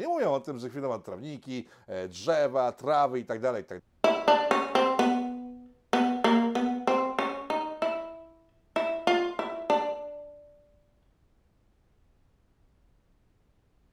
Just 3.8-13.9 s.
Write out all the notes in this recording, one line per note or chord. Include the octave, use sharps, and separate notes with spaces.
E4
D4
C#4
C4
B3
B3
A#3
B3
C4
C#4
D#4
E4
E4
F4
E4
D4